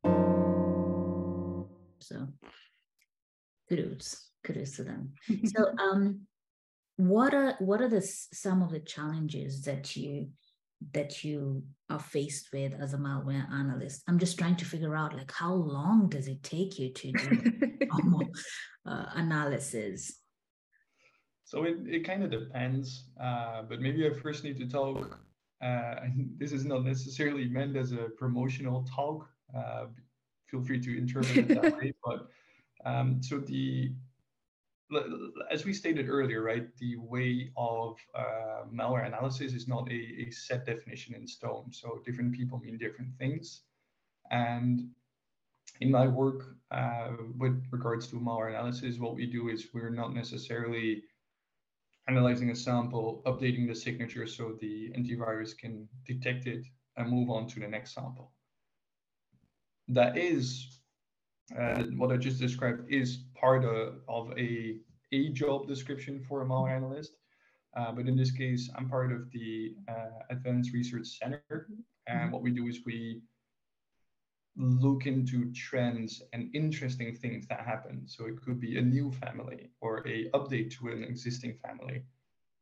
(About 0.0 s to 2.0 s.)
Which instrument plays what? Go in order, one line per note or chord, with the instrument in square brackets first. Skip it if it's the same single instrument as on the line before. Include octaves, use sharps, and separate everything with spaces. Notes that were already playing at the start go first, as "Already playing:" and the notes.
[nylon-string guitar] F#2 F3 D#4 A5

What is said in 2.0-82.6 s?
So kudos, kudos to them. so um what are what are the some of the challenges that you that you are faced with as a malware analyst i'm just trying to figure out like how long does it take you to do normal uh, analysis so it, it kind of depends, uh, but maybe I first need to talk. Uh, this is not necessarily meant as a promotional talk. Uh, feel free to interpret it that way. But um, so the as we stated earlier, right, the way of uh, malware analysis is not a, a, set definition in stone. So different people mean different things. And in my work uh, with regards to malware analysis, what we do is we're not necessarily analyzing a sample, updating the signature so the antivirus can detect it and move on to the next sample. That is uh, what I just described is part of, of a, a job description for a malware analyst. Uh, but in this case, I'm part of the uh, Advanced Research Center. And mm-hmm. what we do is we look into trends and interesting things that happen. So it could be a new family or a update to an existing family.